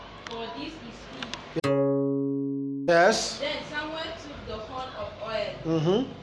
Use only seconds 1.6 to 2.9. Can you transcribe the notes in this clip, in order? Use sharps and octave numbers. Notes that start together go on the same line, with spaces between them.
C#3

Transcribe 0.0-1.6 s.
for this is he.